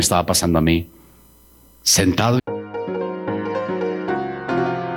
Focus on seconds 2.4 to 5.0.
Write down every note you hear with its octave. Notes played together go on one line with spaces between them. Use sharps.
G#2 A#4
A#4
F#3
A#4
C5
G#2 A#4
A#4
C5
F#3
A#4
C#2 F#4
C3 F3 F4
F#4
F4